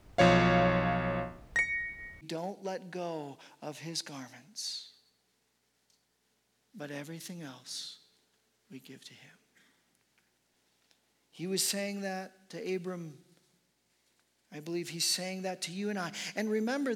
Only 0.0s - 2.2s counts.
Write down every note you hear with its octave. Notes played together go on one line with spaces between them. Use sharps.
B1 F3 C#5 F5
A#6 C#7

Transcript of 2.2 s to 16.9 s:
don't let go of his garments. But everything else we give to him. He was saying that to Abram. I believe he's saying that to you and I. And remember,